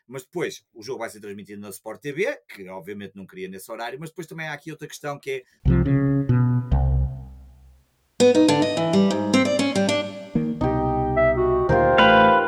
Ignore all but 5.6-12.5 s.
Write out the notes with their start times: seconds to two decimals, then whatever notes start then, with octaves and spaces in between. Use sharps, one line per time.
5.65 C2 C3 F3
5.86 C#3
6.29 B2
6.72 C2
8.20 B3
8.35 D#4
8.48 D3
8.62 D#5
8.77 E3
8.93 G3
9.11 G#2
9.34 C4
9.45 D5
9.59 C#4
9.75 G3
9.89 D4
10.35 D#3 A#3
10.61 C2 B2 D#4 G4
11.17 E5
11.37 F#4
11.69 D2 A#2 D#3 F4 G4 A#4 C5
11.98 A1 A3 B4 F5 G5 B5 C6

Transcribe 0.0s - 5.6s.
Mas depois o jogo vai ser transmitido na Sport TV, que obviamente não queria nesse horário, mas depois também há aqui outra questão que é